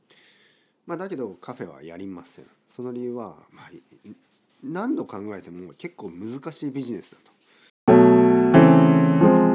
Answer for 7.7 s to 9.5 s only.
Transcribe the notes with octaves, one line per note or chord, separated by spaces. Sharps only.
B2 F#3 A3
C#3 E3 A3 C4
F3 G#3 C4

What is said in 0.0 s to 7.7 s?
まあ、だけどカフェはやりません。その理由は、まあ、何度考えても結構難しいビジネスだと。